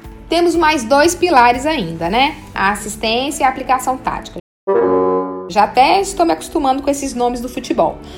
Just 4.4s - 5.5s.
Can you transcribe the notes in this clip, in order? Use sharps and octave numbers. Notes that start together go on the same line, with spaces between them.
G3
A#2
F#2